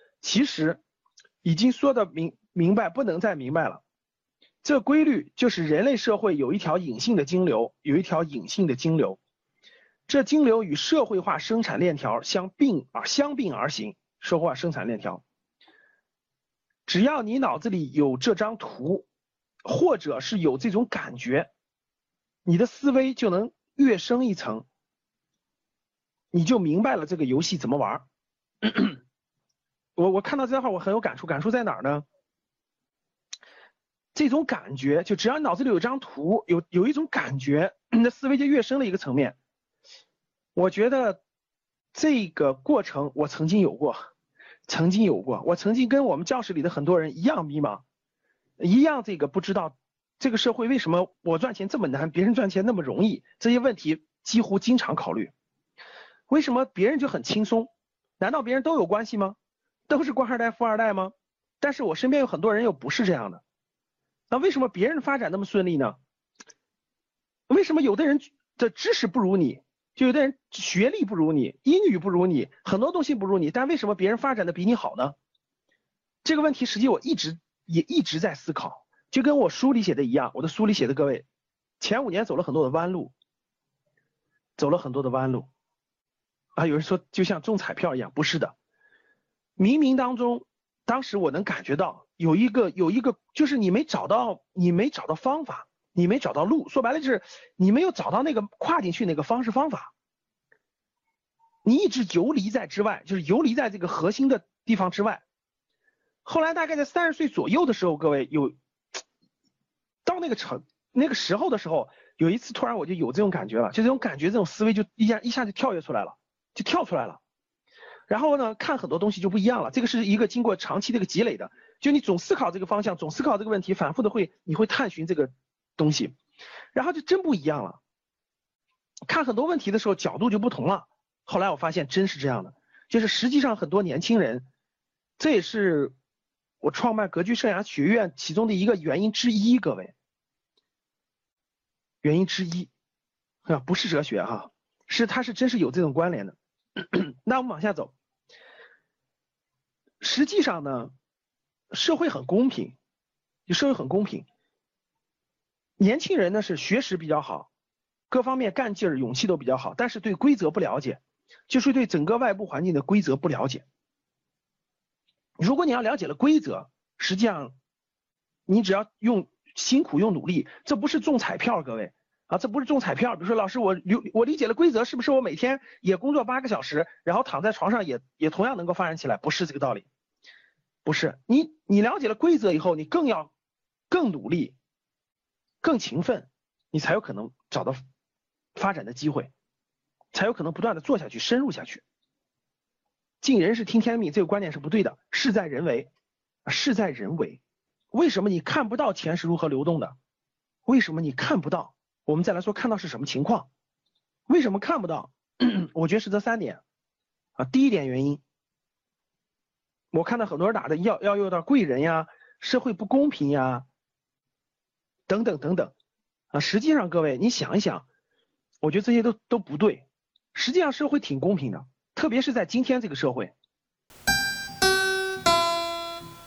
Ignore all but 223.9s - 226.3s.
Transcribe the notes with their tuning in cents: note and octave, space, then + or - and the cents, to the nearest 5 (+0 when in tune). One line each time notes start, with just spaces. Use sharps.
G5 +15
G4 -45
E4 +45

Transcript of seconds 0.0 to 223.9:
其实已经说的明明白，不能再明白了。这规律就是人类社会有一条隐性的金流，有一条隐性的金流，这金流与社会化生产链条相并而相并而行。社会化生产链条，只要你脑子里有这张图，或者是有这种感觉，你的思维就能跃升一层，你就明白了这个游戏怎么玩。我我看到这段话，我很有感触，感触在哪儿呢？这种感觉，就只要脑子里有张图，有有一种感觉，你的思维就跃升了一个层面。我觉得。这个过程我曾经有过，曾经有过，我曾经跟我们教室里的很多人一样迷茫，一样这个不知道这个社会为什么我赚钱这么难，别人赚钱那么容易，这些问题几乎经常考虑。为什么别人就很轻松？难道别人都有关系吗？都是官二代、富二代吗？但是我身边有很多人又不是这样的。那为什么别人发展那么顺利呢？为什么有的人的知识不如你？就有的人学历不如你，英语不如你，很多东西不如你，但为什么别人发展的比你好呢？这个问题实际我一直也一直在思考，就跟我书里写的一样，我的书里写的各位，前五年走了很多的弯路，走了很多的弯路，啊，有人说就像中彩票一样，不是的，冥冥当中，当时我能感觉到有一个有一个，就是你没找到，你没找到方法。你没找到路，说白了就是你没有找到那个跨进去那个方式方法，你一直游离在之外，就是游离在这个核心的地方之外。后来大概在三十岁左右的时候，各位有到那个成那个时候的时候，有一次突然我就有这种感觉了，就这种感觉，这种思维就一下一下就跳跃出来了，就跳出来了。然后呢，看很多东西就不一样了。这个是一个经过长期这个积累的，就你总思考这个方向，总思考这个问题，反复的会你会探寻这个。东西，然后就真不一样了。看很多问题的时候角度就不同了。后来我发现真是这样的，就是实际上很多年轻人，这也是我创办格局生涯学院其中的一个原因之一。各位，原因之一啊，不是哲学哈，是它是真是有这种关联的。那我们往下走。实际上呢，社会很公平，就社会很公平。年轻人呢是学识比较好，各方面干劲儿、勇气都比较好，但是对规则不了解，就是对整个外部环境的规则不了解。如果你要了解了规则，实际上你只要用辛苦、用努力，这不是中彩票，各位啊，这不是中彩票。比如说，老师，我理我理解了规则，是不是我每天也工作八个小时，然后躺在床上也也同样能够发展起来？不是这个道理。不是你，你了解了规则以后，你更要更努力、更勤奋，你才有可能找到发展的机会，才有可能不断的做下去、深入下去。尽人事听天命，这个观念是不对的。事在人为，事在人为。为什么你看不到钱是如何流动的？为什么你看不到？我们再来说，看到是什么情况？为什么看不到？我觉得是这三点啊。第一点原因。我看到很多人打的要要用到贵人呀，社会不公平呀，等等等等啊。实际上，各位你想一想，我觉得这些都都不对。实际上，社会挺公平的，特别是在今天这个社会。